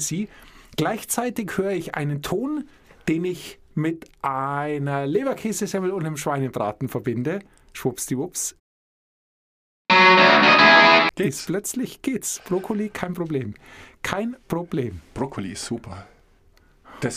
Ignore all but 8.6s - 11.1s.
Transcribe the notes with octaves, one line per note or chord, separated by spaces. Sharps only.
F#3
D2
D2 D#5
E4 G#4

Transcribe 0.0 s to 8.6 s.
sie. Gleichzeitig höre ich einen Ton, den ich mit einer Leberkäsesemmel und einem Schweinebraten verbinde. Schwuppsdiwupps,